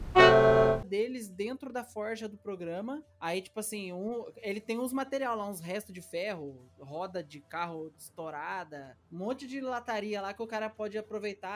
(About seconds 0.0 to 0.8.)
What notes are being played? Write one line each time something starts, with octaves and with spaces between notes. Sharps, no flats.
C3 F#3 A3 F#4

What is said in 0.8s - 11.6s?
deles dentro da forja do programa. Aí, tipo assim, um, ele tem uns material lá, uns restos de ferro, roda de carro estourada, um monte de lataria lá que o cara pode aproveitar.